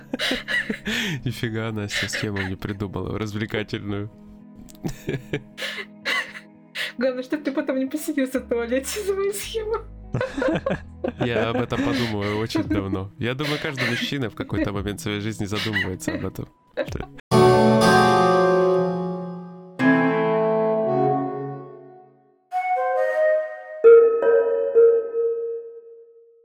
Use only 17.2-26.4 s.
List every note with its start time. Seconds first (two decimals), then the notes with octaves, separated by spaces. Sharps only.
17.32 B2 F#3 A3 D4
17.81 F3 F#3 C4 G4 G#4
19.79 E3 A3 C4
20.85 C#3 F#4
22.53 F#5
22.76 C5
22.95 D#5
23.84 A#4
24.22 C#5
24.75 A#4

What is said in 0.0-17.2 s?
Нифига, Настя схему не придумала, развлекательную. Главное, чтобы ты потом не посиделся в туалете за мою схему. Я об этом подумаю очень давно. Я думаю, каждый мужчина в какой-то момент своей жизни задумывается об этом.